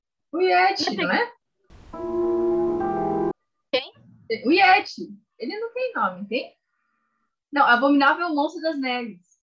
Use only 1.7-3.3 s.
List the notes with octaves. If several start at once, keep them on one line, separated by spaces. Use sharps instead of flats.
A#2 E4
A#2
A#2
A#2
E3
G#2
G#2 G4
E3
A#2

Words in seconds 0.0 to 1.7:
O Yeti, não é?